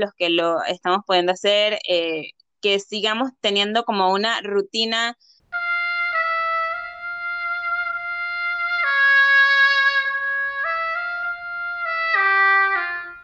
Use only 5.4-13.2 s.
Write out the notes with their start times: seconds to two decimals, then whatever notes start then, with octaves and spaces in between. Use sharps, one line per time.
5.54 F5
6.14 E5
6.74 F5
7.94 F5
8.84 C#5
10.05 C#5
10.64 E5
10.96 F5
11.25 F5
11.85 E5
12.16 G4
12.76 F4